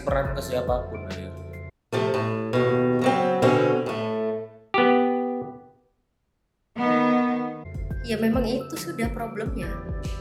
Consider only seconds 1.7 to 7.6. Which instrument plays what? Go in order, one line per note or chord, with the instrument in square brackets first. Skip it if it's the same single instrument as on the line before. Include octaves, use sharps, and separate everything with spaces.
[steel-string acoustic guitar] C3 F3 A3
A2
D#2 B2
C#3 F#3 C4
B2 D3 C4 C#4
A2 A3
[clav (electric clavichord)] B3 G4
[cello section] D#3 B3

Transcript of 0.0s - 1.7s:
peran ke siapa pun akhirnya.